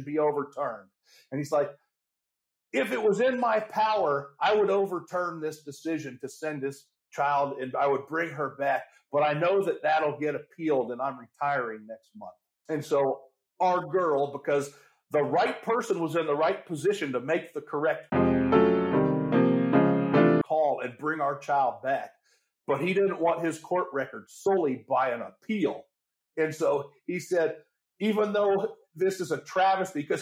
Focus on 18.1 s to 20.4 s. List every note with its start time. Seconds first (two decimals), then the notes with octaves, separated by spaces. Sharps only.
18.12 F2 C3 F3 G#3
18.52 F#3 A3 C#4 F4 A4
18.92 C3 D#3 G3
19.32 C3 F3 A#3
19.73 C#3 F3 G#3
20.12 C3 E3 A3 D4 F4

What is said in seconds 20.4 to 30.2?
call and bring our child back, but he didn't want his court record solely by an appeal. And so he said, even though this is a travesty, because